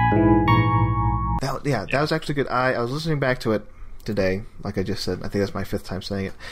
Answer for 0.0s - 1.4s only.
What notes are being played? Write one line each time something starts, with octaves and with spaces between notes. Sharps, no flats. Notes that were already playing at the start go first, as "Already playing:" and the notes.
Already playing: A#1 G#5 B5
G#2 E3
A#1 A#5 C#6